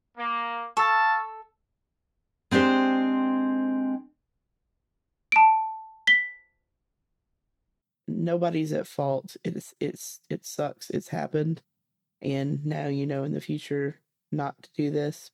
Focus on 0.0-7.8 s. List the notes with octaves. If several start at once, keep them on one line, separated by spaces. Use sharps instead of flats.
A#3
A4 F5 A5 C#6 E6
G#3 C4 D4 G4 C5
A5 D7
B6 G7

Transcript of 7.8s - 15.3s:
nobody's at fault. It's it's it sucks. It's happened, and now you know in the future not to do this.